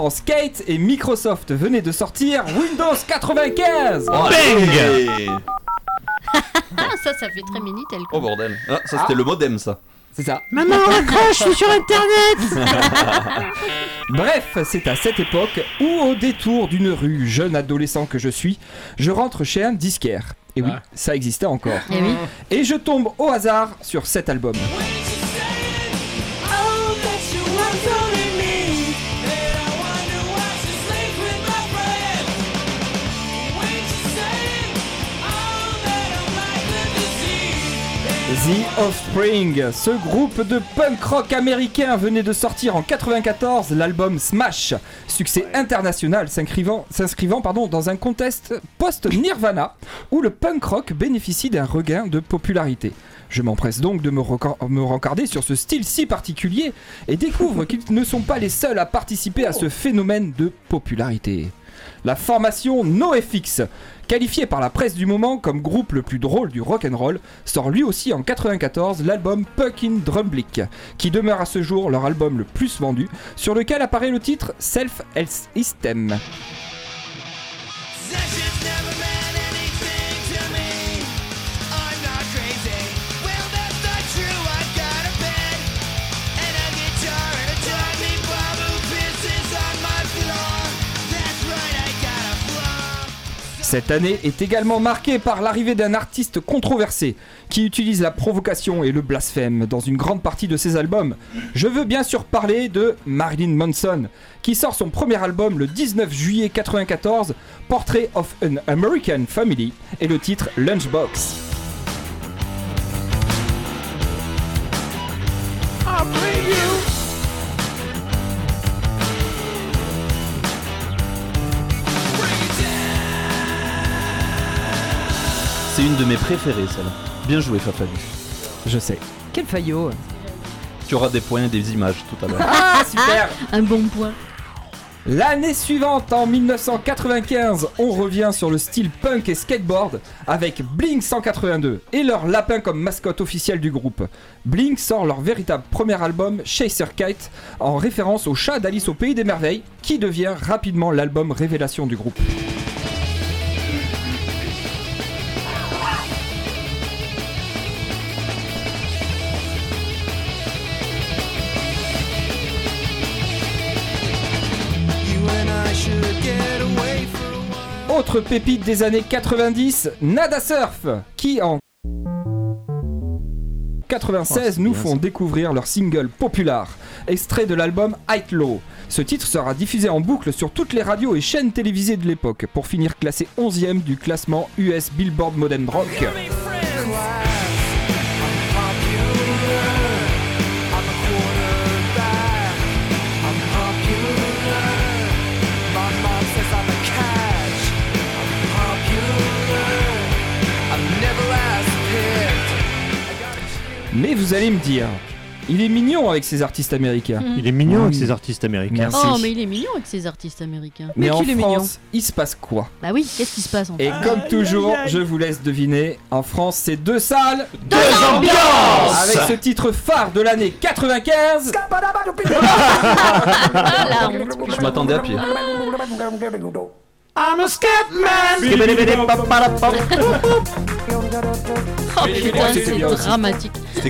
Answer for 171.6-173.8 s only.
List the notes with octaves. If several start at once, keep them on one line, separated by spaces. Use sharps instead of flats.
A#1
F3
A2
D3
D2
E2
D#1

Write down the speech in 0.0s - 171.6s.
en skate et Microsoft venait de sortir Windows 95. Oh, allez Ah, ça, ça fait très Minitel. Oh bordel. Ah, ça c'était Ah. le modem ça. C'est ça. Maman, raccroche, je suis sur Internet Bref, c'est à cette époque où, au détour d'une rue, jeune adolescent que je suis, je rentre chez un disquaire. Et oui, Ah. ça existait encore. Eh oui. Et je tombe au hasard sur cet album. The Offspring, ce groupe de punk rock américain venait de sortir en 94 l'album Smash, succès international s'inscrivant, s'inscrivant pardon, dans un contexte post-Nirvana où le punk rock bénéficie d'un regain de popularité. Je m'empresse donc de me, me rencarder sur ce style si particulier et découvre qu'ils ne sont pas les seuls à participer à ce phénomène de popularité. La formation NoFX, qualifiée par la presse du moment comme groupe le plus drôle du rock'n'roll, sort lui aussi en 94 l'album Puckin Drumblick, qui demeure à ce jour leur album le plus vendu, sur lequel apparaît le titre Self Health System. Cette année est également marquée par l'arrivée d'un artiste controversé qui utilise la provocation et le blasphème dans une grande partie de ses albums. Je veux bien sûr parler de Marilyn Manson, qui sort son premier album le 19 juillet 94, Portrait of an American Family, et le titre Lunchbox. C'est une de mes préférées celle-là. Bien joué Fafalu. Je sais. Quel faillot. Tu auras des points et des images tout à l'heure. Ah, super Un bon point. L'année suivante, en 1995, on revient sur le style punk et skateboard avec Blink 182 et leur lapin comme mascotte officielle du groupe. Blink sort leur véritable premier album Chaser Kite en référence au chat d'Alice au Pays des Merveilles qui devient rapidement l'album révélation du groupe. Autre pépite des années 90, Nada Surf, qui en